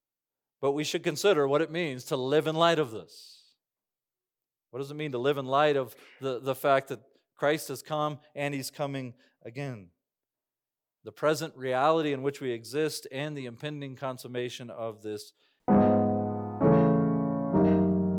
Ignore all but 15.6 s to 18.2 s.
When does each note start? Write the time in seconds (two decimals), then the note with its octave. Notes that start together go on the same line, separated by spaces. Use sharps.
15.68 G#2 F3 G#3 B3
16.61 C#3 E3 A3 C#4
17.53 F#2 D#3 G3 A#3 D#4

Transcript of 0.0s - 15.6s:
But we should consider what it means to live in light of this. What does it mean to live in light of the, the fact that Christ has come and he's coming again? The present reality in which we exist and the impending consummation of this